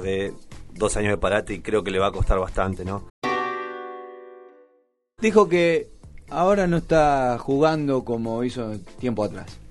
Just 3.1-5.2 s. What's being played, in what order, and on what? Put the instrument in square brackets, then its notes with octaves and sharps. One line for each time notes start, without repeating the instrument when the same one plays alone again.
[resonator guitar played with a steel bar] B3 D4 F#4 G4